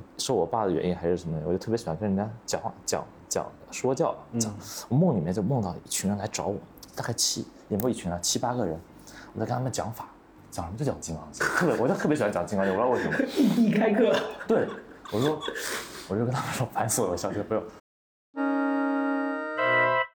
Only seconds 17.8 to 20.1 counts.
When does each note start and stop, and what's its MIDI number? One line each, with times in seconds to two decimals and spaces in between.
18.37 19.45 61
18.37 19.84 63
18.37 19.84 70
18.37 19.84 82
19.57 19.94 47
19.57 20.01 72
19.57 20.01 76
19.57 20.01 83